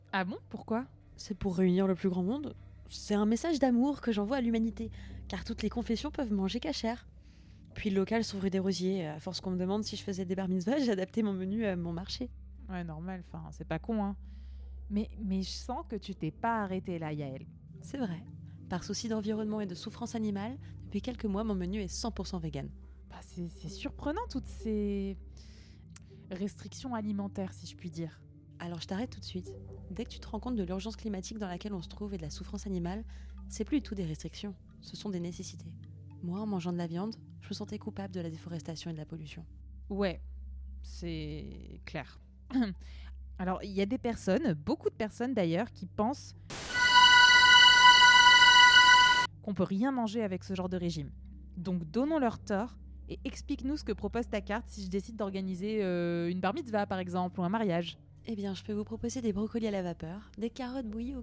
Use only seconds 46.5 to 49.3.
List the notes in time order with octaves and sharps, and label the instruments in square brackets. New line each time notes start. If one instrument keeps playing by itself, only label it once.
[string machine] B5 F#6